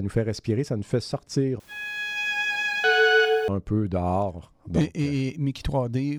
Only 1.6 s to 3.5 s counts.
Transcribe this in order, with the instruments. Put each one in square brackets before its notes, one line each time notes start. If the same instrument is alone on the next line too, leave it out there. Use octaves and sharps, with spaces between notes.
[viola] G#5
[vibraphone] A4 [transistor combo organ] F#5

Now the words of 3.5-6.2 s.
un peu dehors. Donc, et, et Mickey 3D